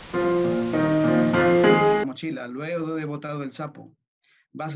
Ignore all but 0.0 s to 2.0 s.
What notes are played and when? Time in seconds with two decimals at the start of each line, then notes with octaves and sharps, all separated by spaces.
0.13 C2 F3 F4
0.44 A#2 F3
0.73 C2 D#3 D#4
1.03 A#2 F3
1.33 F2 F3 F4
1.63 D#3 G#3 G#4